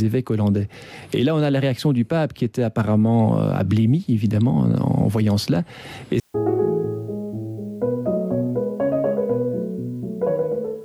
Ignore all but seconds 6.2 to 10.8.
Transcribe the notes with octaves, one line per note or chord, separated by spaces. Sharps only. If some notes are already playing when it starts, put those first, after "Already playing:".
A2 G#4
F#4
E3 A3 G#4
A2
G#3
A2
G#3
B2 B4
F#3 A3 D#5
B2 C#5
G#3 B4
C#3 C#5
D#5
G#3 C#5
B4
B2 B4
F#3 A3
B2
F#3 A3
B4
D#3 C#5
B4
A3 B4
A4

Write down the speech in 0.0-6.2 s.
évêques hollandais. Et là, on a la réaction du pape qui était apparemment euh, à blémi, évidemment, en, en voyant cela. Et